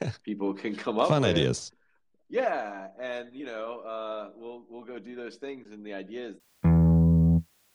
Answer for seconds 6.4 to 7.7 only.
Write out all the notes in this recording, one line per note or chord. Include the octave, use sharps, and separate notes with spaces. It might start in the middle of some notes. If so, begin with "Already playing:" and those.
E2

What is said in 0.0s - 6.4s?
people can come up fun with. ideas. Yeah and you know uh, we'll we'll go do those things and the idea is